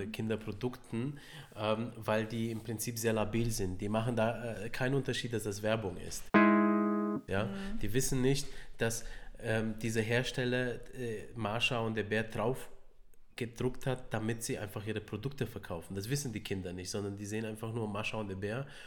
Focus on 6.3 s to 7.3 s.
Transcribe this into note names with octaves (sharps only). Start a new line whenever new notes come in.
G#3 D#4 E4 G#4